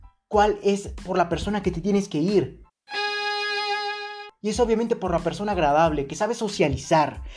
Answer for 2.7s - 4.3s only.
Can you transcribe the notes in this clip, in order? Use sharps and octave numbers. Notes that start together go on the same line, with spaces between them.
G#4 G#5